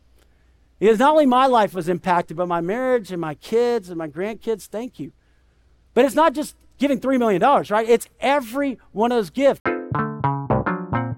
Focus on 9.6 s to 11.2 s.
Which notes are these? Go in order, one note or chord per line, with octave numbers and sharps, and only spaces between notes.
C4 D#4 F4 A4 B4
D3 A3
C#3
C2 A2 C3
F3 F#3 D4 F4
A#2 C4 F#5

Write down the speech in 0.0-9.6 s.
because not only my life was impacted, but my marriage and my kids and my grandkids, thank you. But it's not just giving $3 million, right? It's every one of those gifts.